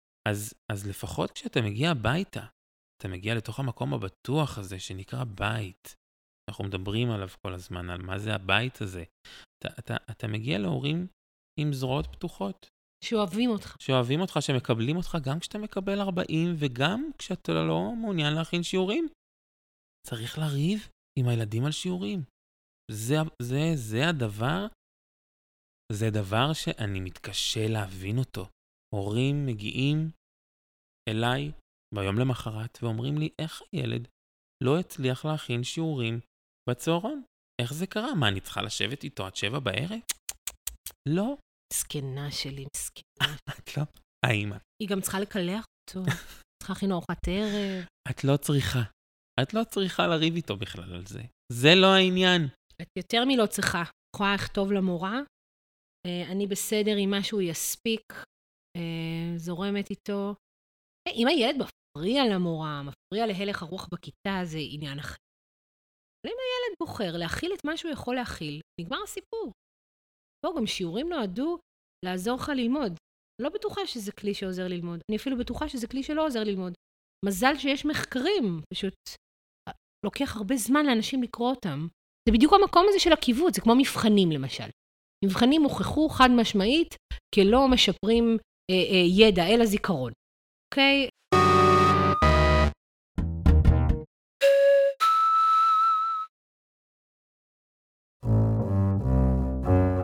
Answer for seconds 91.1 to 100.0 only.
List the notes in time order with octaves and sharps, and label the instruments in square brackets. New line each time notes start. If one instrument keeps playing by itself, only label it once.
[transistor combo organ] F#2 D3 G3 [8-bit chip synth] F#4 [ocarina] D#6
[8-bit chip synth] D2 [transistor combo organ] D#3 D#5 B5
[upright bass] E2
D#2 D#3
D#2 B2
D#3
[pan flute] C#5
E6
[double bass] A1
G2
C2
F#2